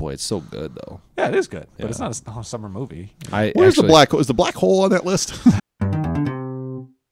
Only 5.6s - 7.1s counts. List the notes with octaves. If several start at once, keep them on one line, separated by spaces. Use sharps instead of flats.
G2
D#3
E2
D3
C3